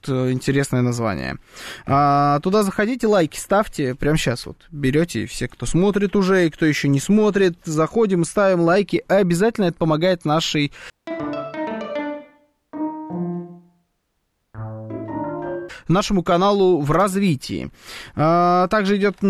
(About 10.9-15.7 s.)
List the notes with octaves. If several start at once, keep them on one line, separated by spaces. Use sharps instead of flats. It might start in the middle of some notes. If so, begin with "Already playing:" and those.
E4
D3
E5
D#4
A3
D5
D4
D#4
F3
A2
E4
D#3 D4 A#5
F4
C#5 G6